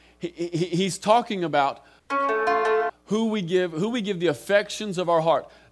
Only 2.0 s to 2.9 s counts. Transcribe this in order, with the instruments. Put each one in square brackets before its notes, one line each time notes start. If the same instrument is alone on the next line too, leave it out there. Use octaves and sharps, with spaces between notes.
[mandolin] C#4
A3
F4
A3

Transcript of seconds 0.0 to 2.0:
He, he, he's talking about